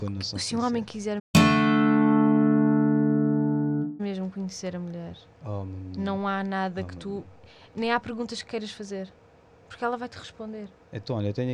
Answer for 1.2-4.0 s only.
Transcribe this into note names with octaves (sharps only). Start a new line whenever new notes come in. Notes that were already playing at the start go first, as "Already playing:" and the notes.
D3 A3